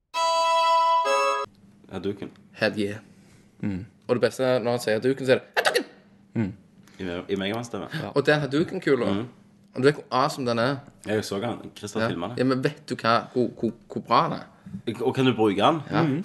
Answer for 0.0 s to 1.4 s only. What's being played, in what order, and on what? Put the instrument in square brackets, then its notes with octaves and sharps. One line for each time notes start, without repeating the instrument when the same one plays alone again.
[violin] E5 [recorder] B5
[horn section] G#4 C#5 [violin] E6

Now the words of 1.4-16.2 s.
Ja, duken. Head yeah. Og det beste er når han sier Haduken, så er det Hadouken! I, i Megaman-stemme. Og den Hadouken-kula Og du vet hvor awesome den er? Jeg så han. Christer Ja. filma ja. Men vet du hva, hvor, hvor, hvor bra den er? Og kan du bruke den?